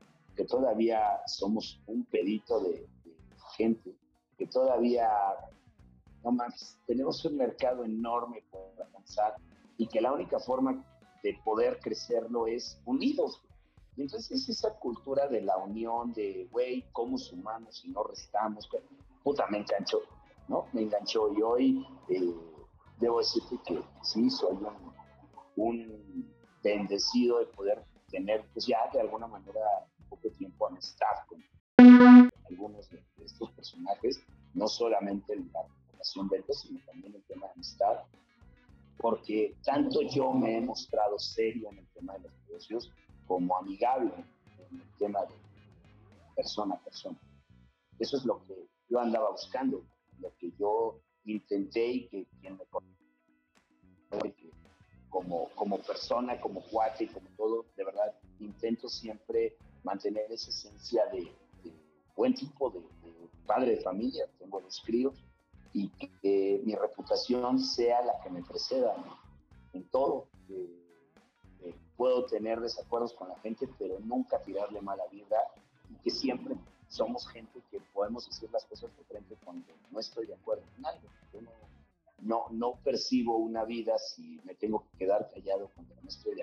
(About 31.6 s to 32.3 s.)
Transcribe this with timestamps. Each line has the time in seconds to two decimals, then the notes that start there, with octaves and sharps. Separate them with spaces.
31.79 B3
32.00 B3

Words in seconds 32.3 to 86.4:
algunos de, estos personajes, no solamente el relación venta, sino también el tema de amistad, porque tanto yo me he mostrado serio en el tema de los negocios como amigable en el tema de persona a persona. Eso es lo que yo andaba buscando, lo que yo intenté y que quien me conoce, como, como persona, como cuate y como todo, de verdad intento siempre mantener esa esencia de, buen tipo de, padre de familia, tengo dos críos, y que mi reputación sea la que me preceda en todo. puedo tener desacuerdos con la gente, pero nunca tirarle mala vida y que siempre somos gente que podemos decir las cosas de frente cuando no estoy de acuerdo con algo. Yo no, no, percibo una vida si me tengo que quedar callado cuando no estoy de